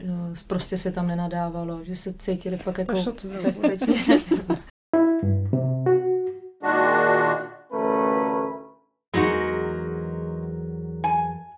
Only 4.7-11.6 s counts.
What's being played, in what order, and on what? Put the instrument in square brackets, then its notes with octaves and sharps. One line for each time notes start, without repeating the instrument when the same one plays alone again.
[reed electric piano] E4
G2
C3
F#4
[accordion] A#2 D#3 G#3 D4 F#4
[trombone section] A1 D2 A3 C#4 A#4 B4
[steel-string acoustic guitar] E2 F#3 A#4 [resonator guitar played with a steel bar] G#3 D#4 F#4
[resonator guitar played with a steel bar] G#5